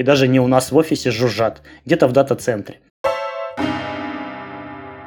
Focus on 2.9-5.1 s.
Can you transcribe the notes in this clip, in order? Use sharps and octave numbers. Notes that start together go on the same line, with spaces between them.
C5 C#5 E5 A5
E2 G2 C3 D#4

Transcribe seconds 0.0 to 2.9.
даже не у нас в офисе жужжат, где-то в дата-центре.